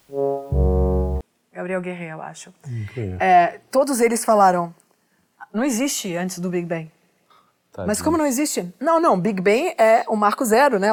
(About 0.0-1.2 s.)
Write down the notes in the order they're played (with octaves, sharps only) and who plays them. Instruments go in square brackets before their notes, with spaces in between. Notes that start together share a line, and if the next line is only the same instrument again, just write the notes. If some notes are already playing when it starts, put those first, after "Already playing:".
[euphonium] C#3
[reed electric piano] C#2 [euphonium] F#2